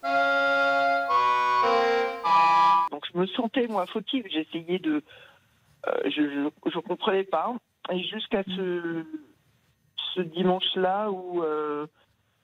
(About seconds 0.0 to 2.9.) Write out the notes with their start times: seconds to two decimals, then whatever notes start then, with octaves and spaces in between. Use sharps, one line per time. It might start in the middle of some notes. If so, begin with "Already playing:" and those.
0.05 C#4 F5
1.10 B4 C#6
1.62 A#3 C4
2.25 G#5 B5 D6